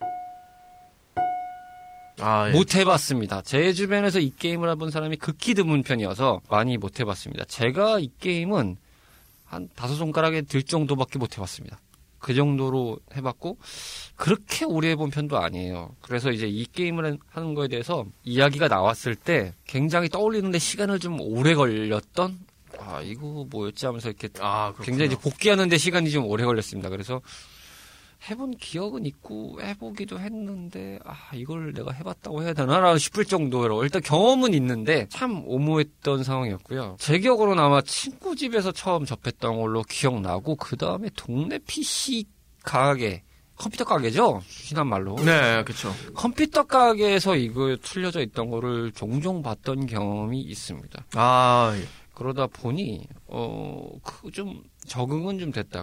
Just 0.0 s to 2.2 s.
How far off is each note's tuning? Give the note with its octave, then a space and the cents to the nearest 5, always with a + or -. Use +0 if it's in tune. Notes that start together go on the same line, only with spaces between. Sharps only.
F#5 -40
F#5 -35